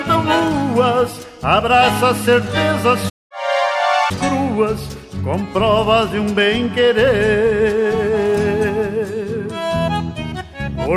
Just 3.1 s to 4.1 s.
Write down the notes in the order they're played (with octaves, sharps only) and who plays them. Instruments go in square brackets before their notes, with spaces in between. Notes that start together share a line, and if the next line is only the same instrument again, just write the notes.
[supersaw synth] C#5 D5 F5 G5 A#5 C6
D5 F5 F#5 A5 C#6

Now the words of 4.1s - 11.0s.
cruas, com provas de um bem querer. O